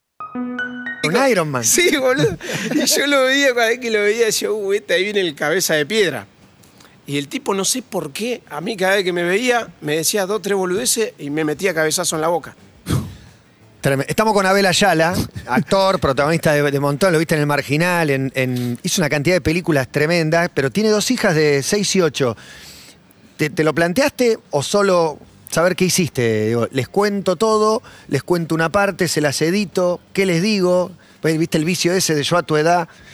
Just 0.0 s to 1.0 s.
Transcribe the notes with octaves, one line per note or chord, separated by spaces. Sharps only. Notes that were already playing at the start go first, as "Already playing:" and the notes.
D#6
B3
F#6
A#6